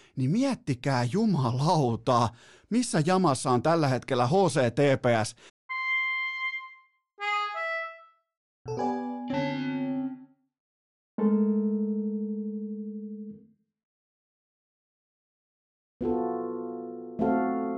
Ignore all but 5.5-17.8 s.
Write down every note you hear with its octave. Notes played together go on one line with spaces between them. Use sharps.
C6
G#4
E5
B2 A4
B3 G4 B4 D5 G#5
D3 C4 C#4 A5
G#3 A3 A4 A#4
B3 F4 F#4 A4
A3 C4 E4 F#4 A4 F5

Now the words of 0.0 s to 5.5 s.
niin miettikää jumalauta, missä jamassa on tällä hetkellä HCTPS